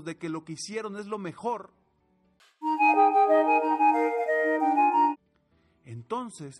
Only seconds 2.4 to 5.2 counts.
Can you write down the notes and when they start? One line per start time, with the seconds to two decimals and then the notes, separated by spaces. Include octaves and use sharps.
2.63 D#4 A#5
2.79 D#4 G#5
2.88 F5
2.95 G#4 G5
3.12 G#4 G5
3.28 D#4 D#5
3.44 A#4 G#5
3.61 D#4 A#5
3.69 G5
3.77 D#4 G#5
3.94 A#4 F5
4.10 A#4
4.18 F5
4.26 A#4 D#5
4.43 D#4
4.59 D4 G5
4.75 F4 G#5
4.92 D4 A#5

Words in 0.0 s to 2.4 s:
de que lo que hicieron es lo mejor,